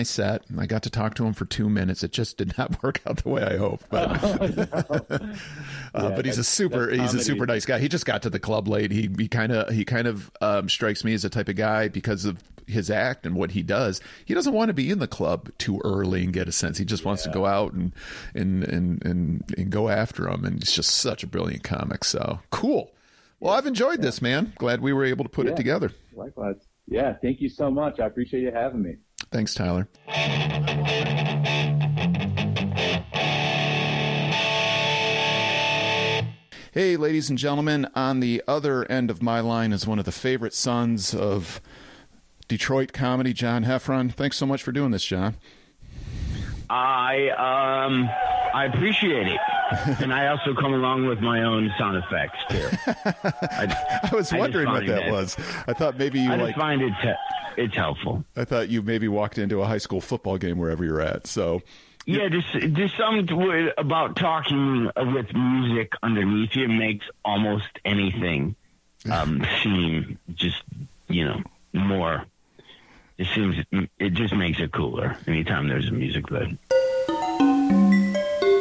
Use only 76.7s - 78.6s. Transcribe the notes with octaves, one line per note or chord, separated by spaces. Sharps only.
C5
E4
F#5
C#4
G3
B6
D5
G4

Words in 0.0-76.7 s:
set. I got to talk to him for two minutes. It just did not work out the way I hoped. But, uh, yeah, but he's a super he's a super nice guy. He just got to the club late. He he kind of he kind of um, strikes me as a type of guy because of his act and what he does. He doesn't want to be in the club too early and get a sense. He just wants to go out and and and and, and go after him. And it's just such a brilliant comic. So cool. Well, I've enjoyed yeah. this, man. Glad we were able to put it together. Likewise. Yeah. Thank you so much. I appreciate you having me. Thanks, Tyler. Hey, ladies and gentlemen, on the other end of my line is one of the favorite sons of Detroit comedy, John Heffron. Thanks so much for doing this, John. I um I appreciate it, and I also come along with my own sound effects too. I, I was wondering I what that, was. I thought maybe you I like. find it te- it's helpful. I thought you maybe walked into a high school football game wherever you're at. So yeah, just just something about talking with music underneath you makes almost anything um, seem just you know more. It seems it just makes it cooler anytime there's a music bed.